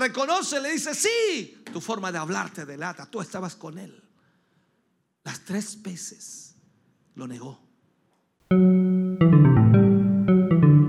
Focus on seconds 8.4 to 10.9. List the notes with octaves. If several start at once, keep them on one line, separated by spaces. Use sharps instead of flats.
F#3
E3
D3
C3
A2
G3
F#3
E3
D3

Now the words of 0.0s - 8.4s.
reconoce, le dice, sí, tu forma de hablar te delata, tú estabas con él. Las tres veces lo negó.